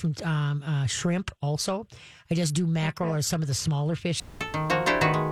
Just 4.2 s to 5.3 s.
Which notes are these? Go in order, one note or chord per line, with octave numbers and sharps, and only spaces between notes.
A4
D#3
F3 A#3 F#4
A3 D4 E4 G4 A4 C5
D#3 B3 F#4 B4
G#3